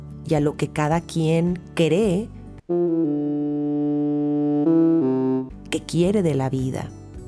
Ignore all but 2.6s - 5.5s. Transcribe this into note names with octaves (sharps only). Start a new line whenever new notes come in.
F3
E3
D3
E3
C3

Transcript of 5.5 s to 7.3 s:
quiere de la vida.